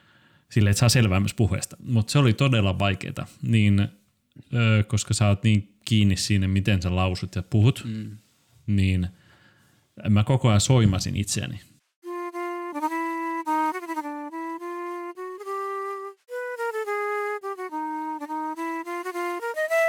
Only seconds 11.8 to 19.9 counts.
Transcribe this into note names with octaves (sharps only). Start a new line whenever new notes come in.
F4
F4
D4
D#4
E4
D#4
F#4
F4
E4
D#4
D4
E4
F4
F#4
G#4
G4
B4
A#4
A4
G#4
G4
F#4
D#4
D4
D#4
E4
F4
F#4
F4
A#4
D#5
E5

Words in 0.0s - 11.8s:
Silleen, että saa selvää myös puheesta. Mutta se oli todella vaikeaa, niin, ö, koska sä oot niin kiinni siinä, miten sä lausut ja puhut, mm. niin mä koko ajan soimasin itseäni